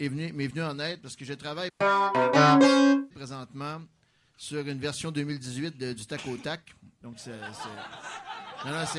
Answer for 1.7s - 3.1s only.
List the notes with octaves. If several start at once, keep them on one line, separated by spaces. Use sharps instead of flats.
G3
B2
D3 C#4
C#4 C5